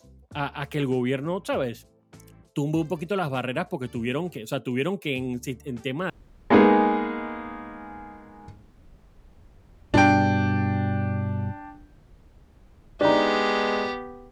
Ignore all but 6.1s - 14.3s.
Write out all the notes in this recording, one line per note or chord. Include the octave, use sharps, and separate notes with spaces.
G#3 A#3 B3 D#4 G#4
G2 B2 D4 G5
G#3 B3 D4 D#4 G4